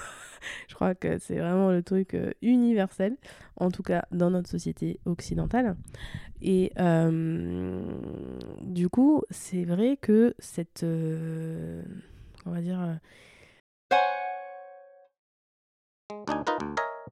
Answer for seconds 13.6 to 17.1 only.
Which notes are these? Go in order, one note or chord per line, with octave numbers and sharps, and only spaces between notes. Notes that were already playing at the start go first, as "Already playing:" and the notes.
C5 C#5 F#5 G#5
G#3
D2 D4 D#4 G#5
D#4 F4 A#4 B4
D2
A#4 C#5 D#5 E5 G#5 A#5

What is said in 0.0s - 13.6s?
je crois que c'est vraiment le truc euh, universel, en tout cas dans notre société occidentale. Et euh, du coup, c'est vrai que cette, on va dire,